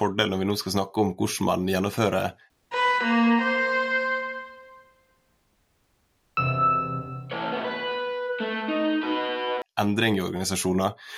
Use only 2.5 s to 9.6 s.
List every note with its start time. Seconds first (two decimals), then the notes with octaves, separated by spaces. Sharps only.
2.73 B4
3.03 A#3
3.42 C5
6.37 E1 C3 E6
7.31 E3 C#5
7.52 A2 B3
7.65 B4
8.40 A3
8.68 D#4
9.03 F#4 B4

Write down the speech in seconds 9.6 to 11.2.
endring i organisasjoner.